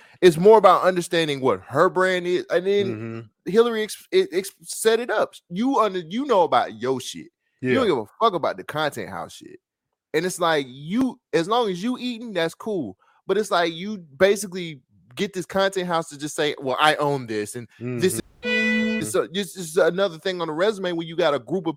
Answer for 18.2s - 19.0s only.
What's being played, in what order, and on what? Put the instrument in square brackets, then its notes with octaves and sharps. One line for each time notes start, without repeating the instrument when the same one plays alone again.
[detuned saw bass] A3 [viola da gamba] B4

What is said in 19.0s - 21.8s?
is so, this is another thing on the resume when you got a group of